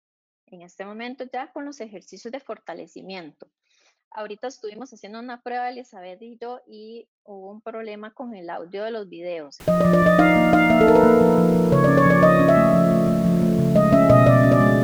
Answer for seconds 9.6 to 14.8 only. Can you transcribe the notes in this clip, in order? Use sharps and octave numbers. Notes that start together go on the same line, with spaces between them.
F3 D#5
D5
F3
D5
F3 D#5
D#4 F5
A#3
D#4 F5
A#3 E5
A4
D#4 A#4
B4
A#3
F3
F3
F3
C#3 C#5
C#4 D5
C#5
F3 D5
F3 D#5
C#4
E5
A3
F3
A3
A3
F3
A3
C#3
G#3 D#5
C#4 E5
B2 D#5
B2 D5
C#4
D5
G#3